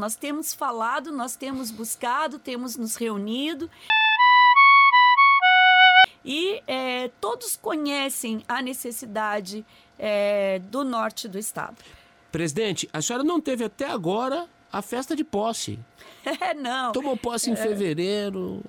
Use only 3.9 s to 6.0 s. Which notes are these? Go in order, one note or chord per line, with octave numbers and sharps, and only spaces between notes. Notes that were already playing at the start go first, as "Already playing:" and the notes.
Already playing: A5
B5
C#6
B5
C#6
F#5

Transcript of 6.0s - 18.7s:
e é, todos conhecem a necessidade é, do norte do estado. Presidente, a senhora não teve até agora a festa de posse. É, não. Tomou posse em é, fevereiro.